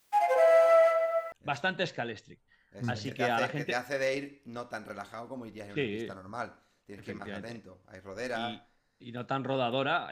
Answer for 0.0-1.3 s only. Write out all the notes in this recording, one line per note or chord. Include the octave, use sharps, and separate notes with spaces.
G#5
F5
C5
E5